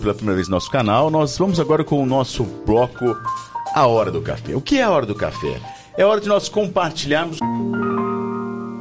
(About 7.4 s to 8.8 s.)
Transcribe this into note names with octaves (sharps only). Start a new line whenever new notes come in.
A#2 A#5
G3
F6
G3 D#6
D6
A#3 C6